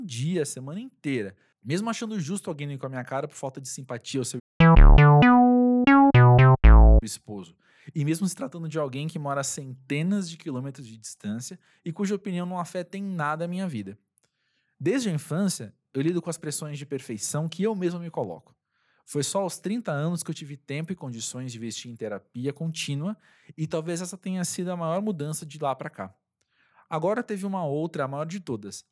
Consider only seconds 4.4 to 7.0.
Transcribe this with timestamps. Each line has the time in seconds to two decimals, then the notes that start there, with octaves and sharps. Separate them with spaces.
4.60 E3
4.76 D1
4.98 D3
5.22 B3
5.87 C#4
6.14 B2
6.39 C3
6.64 A1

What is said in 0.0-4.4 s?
dia, a semana inteira. Mesmo achando justo alguém ir com a minha cara por falta de simpatia ao seu